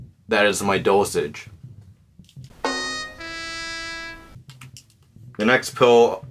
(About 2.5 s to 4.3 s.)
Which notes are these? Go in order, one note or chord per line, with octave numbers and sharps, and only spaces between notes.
C4 F#4 C#5 D#5
E4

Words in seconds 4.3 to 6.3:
The next pill